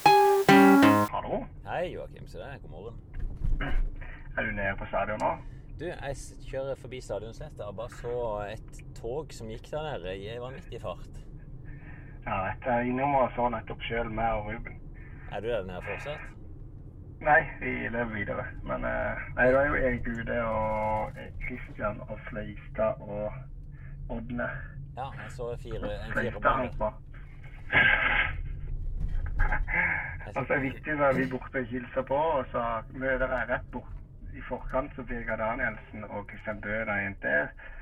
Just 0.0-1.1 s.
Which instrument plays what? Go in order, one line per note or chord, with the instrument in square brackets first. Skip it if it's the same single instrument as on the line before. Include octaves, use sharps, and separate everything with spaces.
[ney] G4 [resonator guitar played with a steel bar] G#5
[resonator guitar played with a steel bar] G3 [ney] C#4
[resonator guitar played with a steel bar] G#2